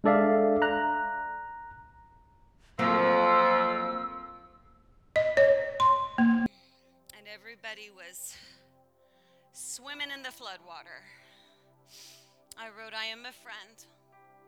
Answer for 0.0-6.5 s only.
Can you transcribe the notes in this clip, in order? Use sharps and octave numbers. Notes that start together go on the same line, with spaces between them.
G#3 D4 A4 D5 E5 F5
A#5 F#6
F2 F3 F#3 A#3 C4 E6
D#5
C#5
C6
A#3